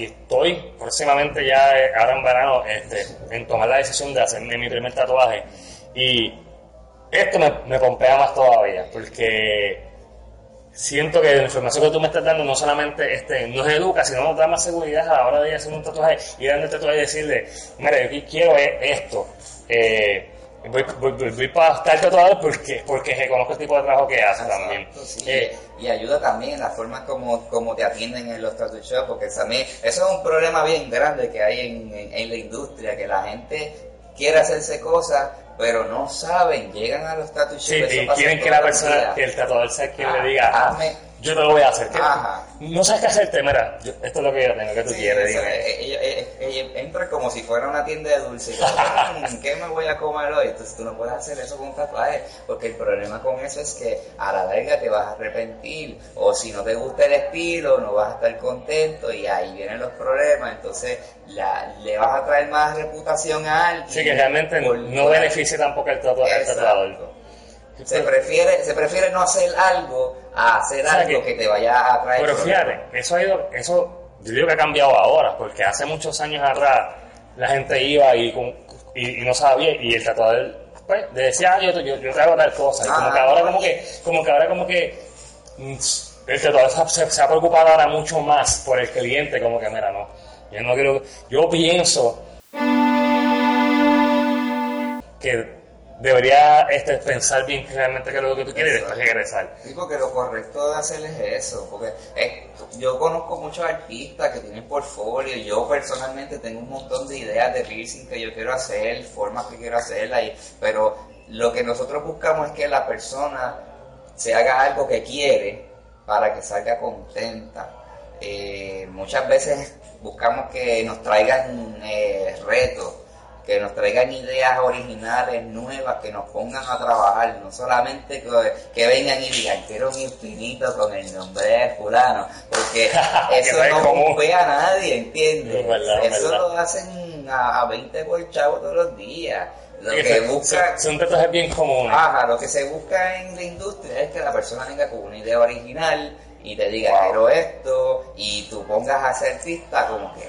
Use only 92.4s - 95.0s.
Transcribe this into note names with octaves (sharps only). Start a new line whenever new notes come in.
B3 D4